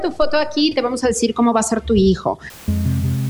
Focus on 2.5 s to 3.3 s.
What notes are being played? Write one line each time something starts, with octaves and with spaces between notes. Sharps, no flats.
F2 G#3
C3
C3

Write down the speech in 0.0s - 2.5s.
tu foto aquí y te vamos a decir cómo va a ser tu hijo.